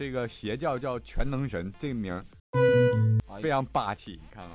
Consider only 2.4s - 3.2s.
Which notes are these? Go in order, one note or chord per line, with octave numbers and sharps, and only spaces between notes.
C3 B4
B2
A2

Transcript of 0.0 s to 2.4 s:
这个邪教叫全能神，这个名